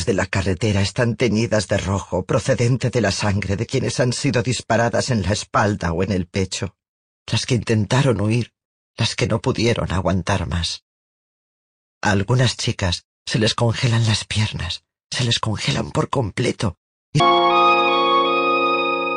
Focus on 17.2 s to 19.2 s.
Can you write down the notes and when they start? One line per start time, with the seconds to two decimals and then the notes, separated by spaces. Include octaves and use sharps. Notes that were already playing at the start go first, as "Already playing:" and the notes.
Already playing: F3 A#3 C#4 C#6
17.52 D#6
17.90 C#6
18.27 D#6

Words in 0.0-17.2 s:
de la carretera están teñidas de rojo procedente de la sangre de quienes han sido disparadas en la espalda o en el pecho, las que intentaron huir, las que no pudieron aguantar más. A algunas chicas se les congelan las piernas, se les congelan por completo y